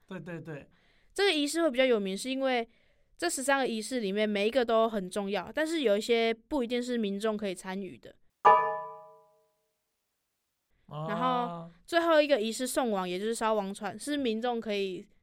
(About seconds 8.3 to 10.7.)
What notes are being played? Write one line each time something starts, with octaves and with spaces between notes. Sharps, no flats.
A4 D#5 G#5 B5 D6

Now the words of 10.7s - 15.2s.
啊。然后最后一个仪式送王，也就是烧王船，是民众可以